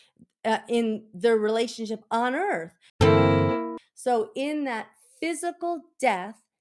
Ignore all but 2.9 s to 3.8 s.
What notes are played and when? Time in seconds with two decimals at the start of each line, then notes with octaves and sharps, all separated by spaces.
3.01 G2 D3 E3 A#3 C4 E4 A4